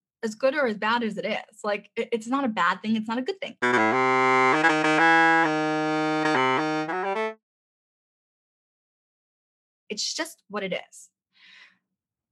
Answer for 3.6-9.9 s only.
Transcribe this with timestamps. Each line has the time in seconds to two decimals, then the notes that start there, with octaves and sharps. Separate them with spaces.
3.62 B2
3.73 B2
3.78 A2
3.93 C3
4.53 D#3
4.63 E3
4.69 D#3
4.84 D#3
4.99 E3
5.44 D#3
6.24 D#3
6.35 C3
6.58 D#3
6.88 E3
6.92 F#3
7.04 G3
7.15 A3